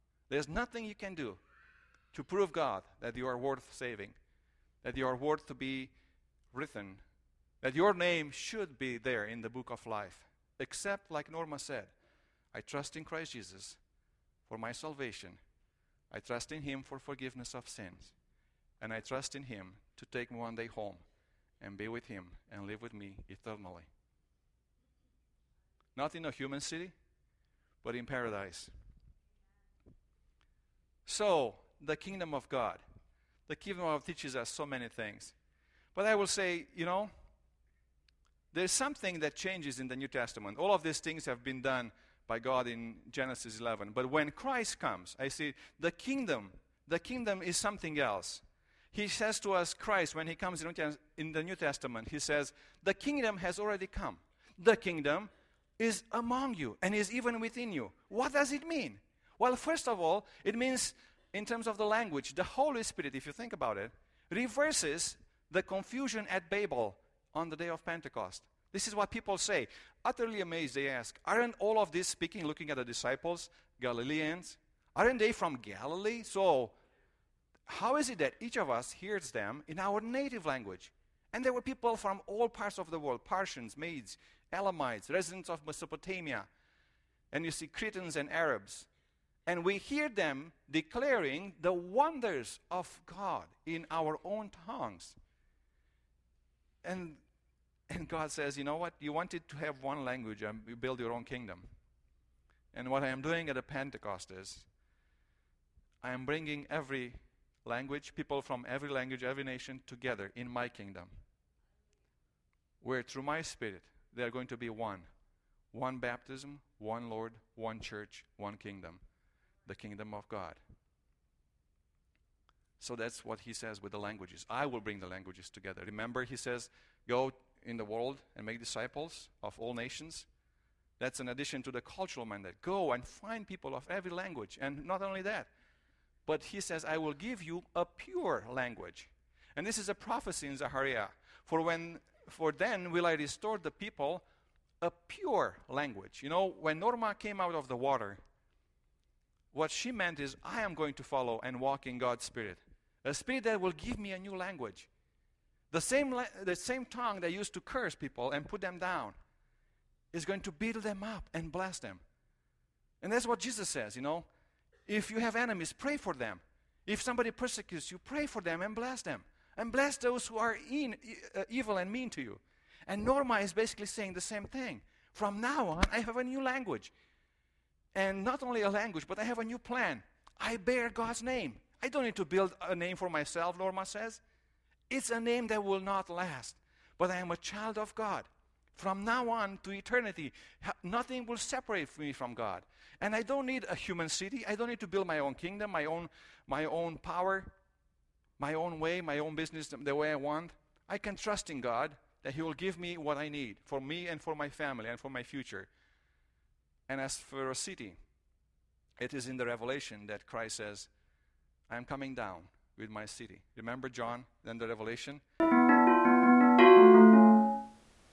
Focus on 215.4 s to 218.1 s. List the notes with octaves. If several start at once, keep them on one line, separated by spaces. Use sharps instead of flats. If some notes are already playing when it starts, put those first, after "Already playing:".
Already playing: E4 E5
B3
D4
F4
B3
B3
D4
F4 F#4 F5
A3
A3
C#4